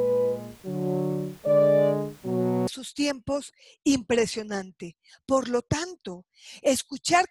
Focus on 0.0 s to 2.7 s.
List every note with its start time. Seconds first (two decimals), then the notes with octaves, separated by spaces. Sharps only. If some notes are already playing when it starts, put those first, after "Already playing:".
Already playing: A#2 G#3 B4
0.66 D3 F#3
1.45 D3 G#3 D5
2.25 B2 F#3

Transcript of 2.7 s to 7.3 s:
sus tiempos impresionante. Por lo tanto, escuchar